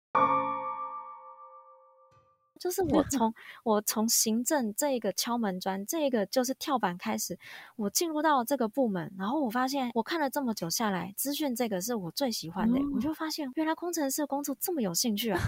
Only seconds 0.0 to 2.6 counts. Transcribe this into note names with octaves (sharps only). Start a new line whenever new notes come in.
C5 A5 A#5 C#6 D6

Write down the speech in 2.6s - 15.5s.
就是我 从我从行政这一个敲门砖，这一个就是跳板开始，我进入到这个部门，然后我发现，我看了。这么久下来，资讯这个是我最喜欢的，我就发现原来工程师的工作这么有兴趣啊！